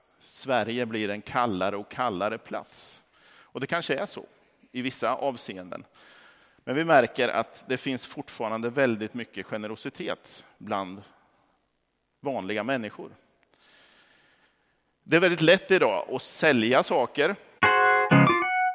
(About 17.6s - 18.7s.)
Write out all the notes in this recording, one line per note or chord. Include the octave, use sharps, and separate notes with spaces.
F#4 G#4 C5 F#5
C#3 F3 G#3 B3
F4 D6
F#5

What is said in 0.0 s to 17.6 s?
Sverige blir en kallare och kallare plats. Och det kanske är så i vissa avseenden. Men vi märker att det finns fortfarande väldigt mycket generositet bland vanliga människor. Det är väldigt lätt idag att sälja saker